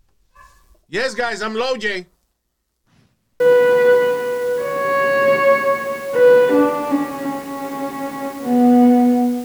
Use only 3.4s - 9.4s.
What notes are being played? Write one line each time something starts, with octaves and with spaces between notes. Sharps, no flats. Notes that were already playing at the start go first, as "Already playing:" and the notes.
Already playing: B4
C#5
B4
D4
C#4
C#4
B3